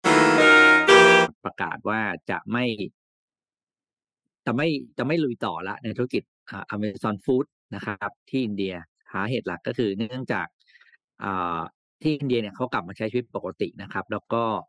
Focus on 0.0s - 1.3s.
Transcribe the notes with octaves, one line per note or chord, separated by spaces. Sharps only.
D#3 E3 F#3 A3 A#3 F4
F#2 F#3 D#4 F4 A#4
E3 F3 A#3 G4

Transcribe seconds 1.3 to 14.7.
ประกาศว่าจะไม่จะไม่ จะไม่ลุยต่อละในธุรกิจอ่า Amazon Food นะครับ ที่อินเดีย หาเหตุหลักก็คือเนื่องจากอ่าที่อินเดียเนี่ยเขากลับมาใช้ชีวิตปกตินะครับ แล้วก็